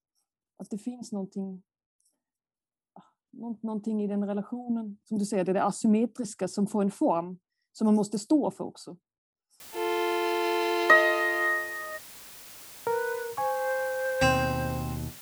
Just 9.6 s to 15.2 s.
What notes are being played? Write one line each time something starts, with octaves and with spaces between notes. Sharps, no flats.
F4 A4
D#5
A#4 B4
C5 G#5 C#6
D#2 B2 C4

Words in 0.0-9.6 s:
Att det finns någonting, någonting i den relationen, som du säger, det det asymmetriska som får en form som man måste stå för också.